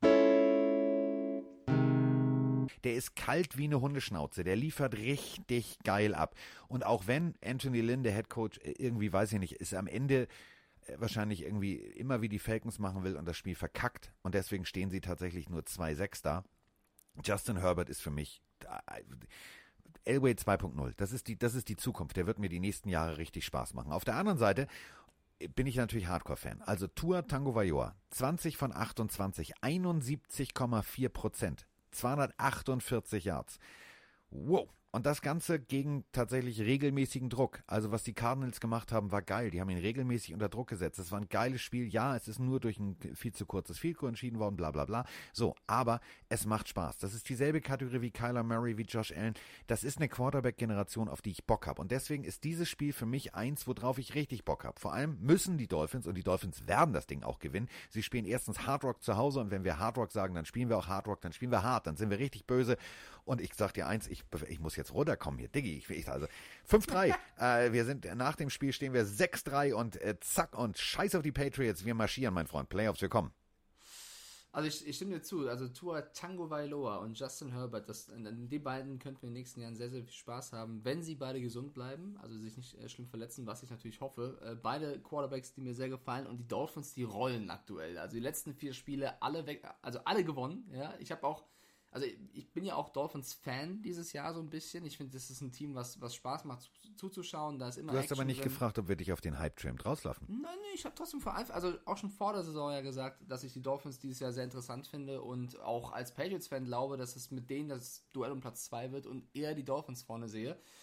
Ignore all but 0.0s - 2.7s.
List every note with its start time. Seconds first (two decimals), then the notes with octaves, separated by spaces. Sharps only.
0.02 G#3 C#4 E4 F4 A4 C#5
1.68 C3 D#3 G#3